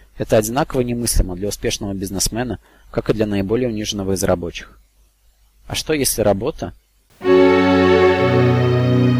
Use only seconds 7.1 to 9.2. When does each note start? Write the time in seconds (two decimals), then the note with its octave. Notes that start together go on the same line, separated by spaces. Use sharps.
7.23 F#2 C#4 F#4 A4 C#5 A5
8.15 F#2 B2 D#5